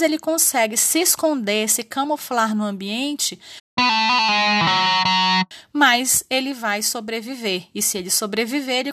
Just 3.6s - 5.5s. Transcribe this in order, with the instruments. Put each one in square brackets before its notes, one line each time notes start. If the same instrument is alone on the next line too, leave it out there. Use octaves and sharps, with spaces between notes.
[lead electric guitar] B3
A3
B3
A3
G#3
E3
F#3
F#3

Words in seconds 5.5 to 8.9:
mais ele vai sobreviver. E se ele sobreviver, ele